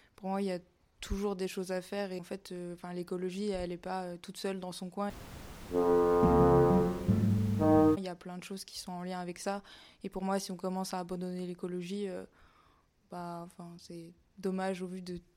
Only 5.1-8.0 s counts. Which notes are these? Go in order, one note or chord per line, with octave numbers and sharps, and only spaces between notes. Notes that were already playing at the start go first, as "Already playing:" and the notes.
F2
C#2 F3 A#3
F#3
G#2 G3 A3
D#3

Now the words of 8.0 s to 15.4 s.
Il y a plein de choses qui sont en lien avec ça. Et pour moi, si on commence à abandonner l'écologie, bah enfin c'est dommage au vu de